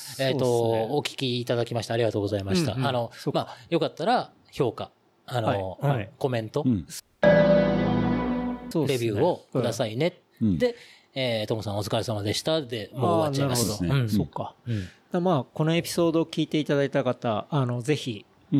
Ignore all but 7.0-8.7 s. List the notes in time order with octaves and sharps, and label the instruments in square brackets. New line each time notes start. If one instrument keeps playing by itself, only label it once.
[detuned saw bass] A#1 [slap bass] E3 G3 C4 [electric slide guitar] B3 [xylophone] D5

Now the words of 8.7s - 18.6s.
レビューをくださいね。うん。で、えー、ともさんお疲れ様でした。で、もう終わっちゃいます。あーなるほど。うん。そっか。うん。だからまあ、このエピソードを聞いていただいた方、あの、ぜひ、うん。